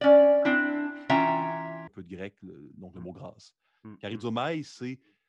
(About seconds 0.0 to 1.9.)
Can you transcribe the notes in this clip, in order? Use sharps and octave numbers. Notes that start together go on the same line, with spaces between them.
C#4 D5
C4 D4 E4
E3 C#4 F4 E5 G5 A#5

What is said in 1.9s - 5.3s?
peu de grec, donc le mot grâce. Mmh, charizomai, c'est